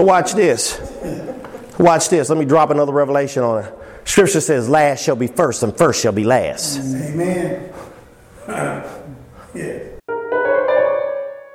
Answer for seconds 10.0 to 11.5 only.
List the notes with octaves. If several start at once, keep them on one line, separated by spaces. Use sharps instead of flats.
A#4
B4
C#5
C5
D5
C#5